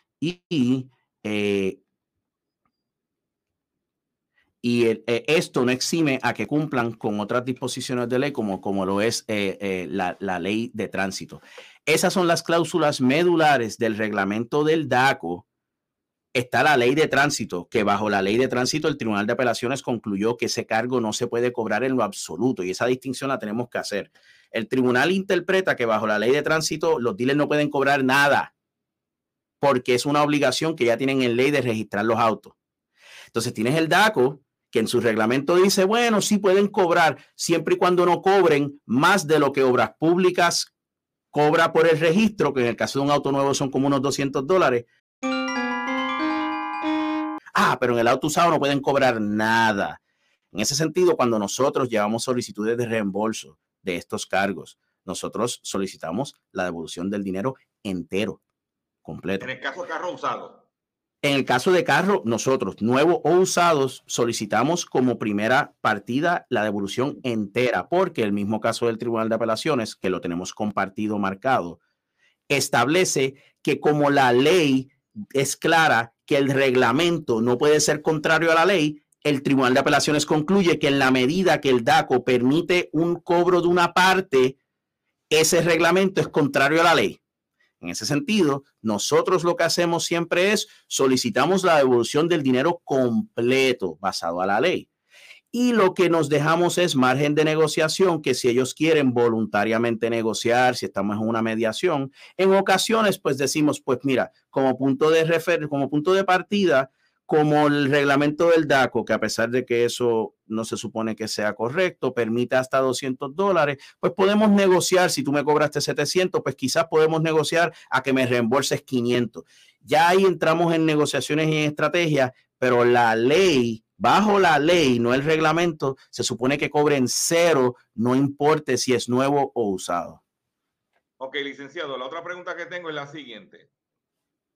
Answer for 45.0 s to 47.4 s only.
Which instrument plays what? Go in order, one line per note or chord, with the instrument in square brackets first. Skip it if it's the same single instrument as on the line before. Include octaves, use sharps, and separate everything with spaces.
[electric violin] C4 [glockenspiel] D6 D7
[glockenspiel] F6 F7
B5 B6
[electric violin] B3 [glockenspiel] G#5 G#6
[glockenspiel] B5 B6
[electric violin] C4 [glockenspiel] C6 C7
[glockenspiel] C6 C7
D6 D7
[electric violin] D#4 [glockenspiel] G6
[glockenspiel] G#5
B5
G#5
B5
G#5
[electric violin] D#4 [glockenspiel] B5
[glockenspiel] C6